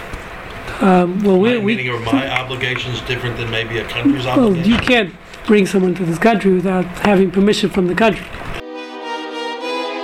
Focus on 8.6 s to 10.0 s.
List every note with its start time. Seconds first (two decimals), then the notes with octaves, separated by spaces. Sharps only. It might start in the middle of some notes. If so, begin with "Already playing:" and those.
Already playing: B3 D#4 G4
8.75 B4
9.03 A#4
9.32 A#4
9.61 C4 E4 G#4 B4